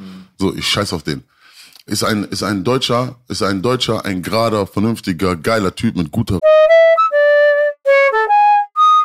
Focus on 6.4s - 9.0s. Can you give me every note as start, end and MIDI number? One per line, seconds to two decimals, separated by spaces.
6.43 6.66 75
6.68 6.94 76
6.97 7.06 88
7.11 7.68 74
7.86 8.08 73
8.12 8.27 69
8.28 8.58 80
8.77 9.00 87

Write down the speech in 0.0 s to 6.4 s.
So, ich scheiß auf den. Ist ein, ist ein Deutscher, ist ein Deutscher, ein gerader, vernünftiger, geiler Typ mit guter